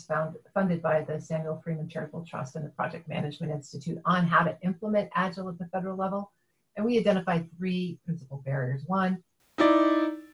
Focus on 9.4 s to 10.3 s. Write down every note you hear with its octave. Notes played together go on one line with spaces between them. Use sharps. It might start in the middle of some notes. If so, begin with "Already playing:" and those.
D#4 E4 D5